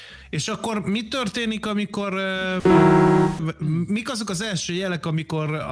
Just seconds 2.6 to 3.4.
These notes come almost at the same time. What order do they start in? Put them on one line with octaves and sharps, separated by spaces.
F#3 E4 D#3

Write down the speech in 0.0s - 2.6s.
És akkor mi történik, amikor,